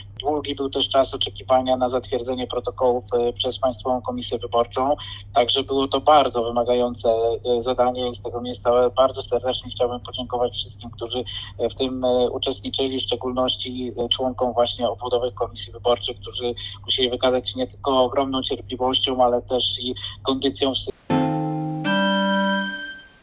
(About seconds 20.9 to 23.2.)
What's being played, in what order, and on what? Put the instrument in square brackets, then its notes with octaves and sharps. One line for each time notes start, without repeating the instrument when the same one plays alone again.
[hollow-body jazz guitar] D#3 F4 A4 [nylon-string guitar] C4
[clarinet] G3 [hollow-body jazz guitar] D4 [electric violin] G6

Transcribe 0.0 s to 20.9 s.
Długi był też czas oczekiwania na zatwierdzenie protokołów przez Państwową Komisję komisję wyborczą. Także było to bardzo wymagające e, zadanie z tego miejsca bardzo serdecznie chciałbym podziękować wszystkim, którzy e, w tym e, uczestniczyli, w szczególności członkom właśnie obwodowych komisji wyborczych, którzy musieli wykazać się nie tylko ogromną cierpliwością, ale też i kondycją